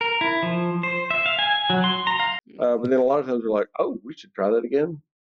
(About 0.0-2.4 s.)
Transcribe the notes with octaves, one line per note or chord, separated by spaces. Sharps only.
A#4
E4
F3
C5
E5
F5
G#5
F#3
C6
A#5
F5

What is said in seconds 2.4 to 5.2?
Uh, but then a lot of times we're like, Oh, we should try that again